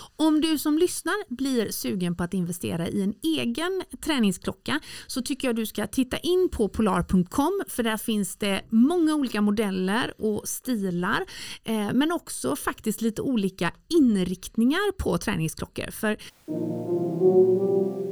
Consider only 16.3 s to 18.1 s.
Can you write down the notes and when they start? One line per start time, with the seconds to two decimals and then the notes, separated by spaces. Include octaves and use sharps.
16.48 A#2 D#3 F3 D#4
16.84 C3 E3 F3 G3 F4
17.20 A#2 F#3 G3 F#4
17.55 C3 F3 G3 G4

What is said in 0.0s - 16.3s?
Om du som lyssnar blir sugen på att investera i en egen träningsklocka så tycker jag du ska titta in på polar.com för där finns det många olika modeller och stilar eh, men också faktiskt lite olika inriktningar på träningsklockor för